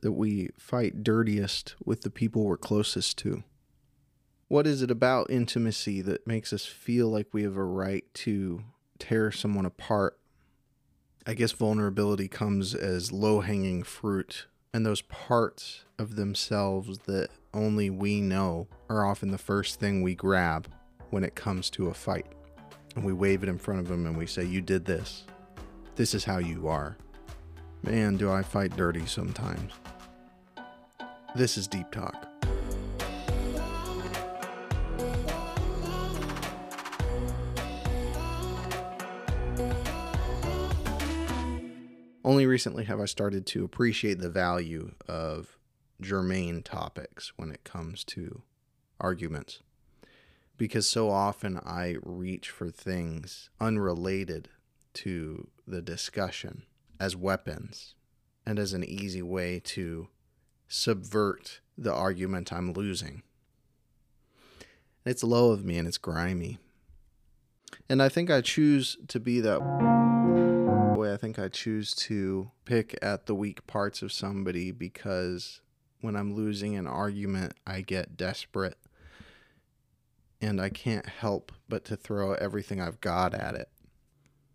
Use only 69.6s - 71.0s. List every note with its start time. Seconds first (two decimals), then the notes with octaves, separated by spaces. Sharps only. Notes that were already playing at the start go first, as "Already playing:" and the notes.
Already playing: C#3 F3
69.80 A#3
70.24 F3
70.67 G#2